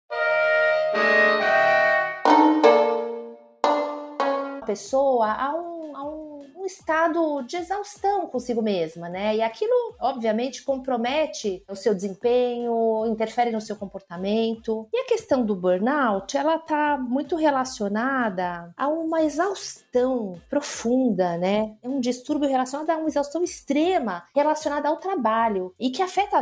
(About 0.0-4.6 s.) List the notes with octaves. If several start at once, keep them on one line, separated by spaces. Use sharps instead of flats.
A#4 D#5 F5
G#3 A3 D4 D#5
F#4 D#5 E5 G5
D4 D#4 A4
A#3 A4 D5
D4
C#4